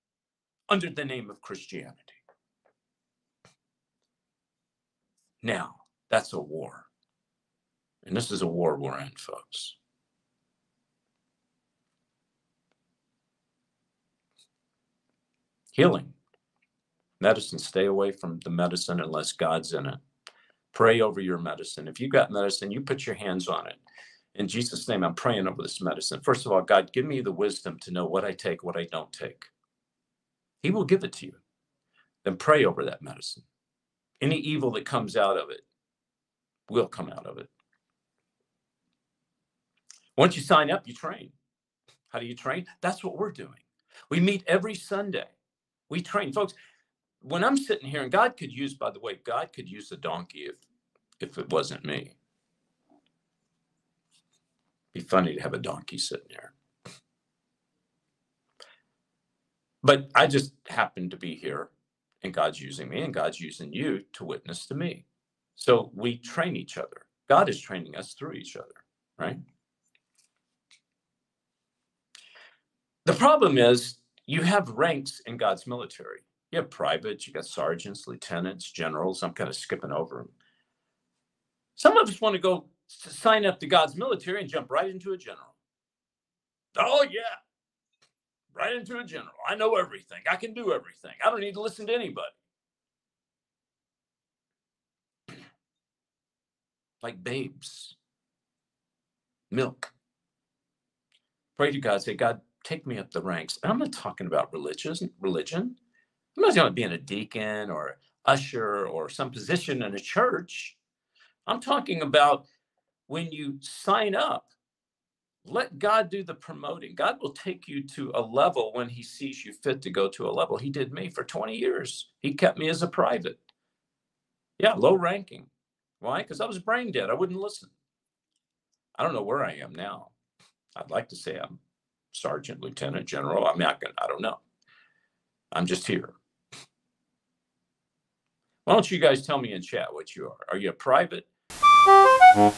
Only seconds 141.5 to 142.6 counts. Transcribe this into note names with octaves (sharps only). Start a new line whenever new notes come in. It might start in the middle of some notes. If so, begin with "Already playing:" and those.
D6
G4
C5
F#5
G#2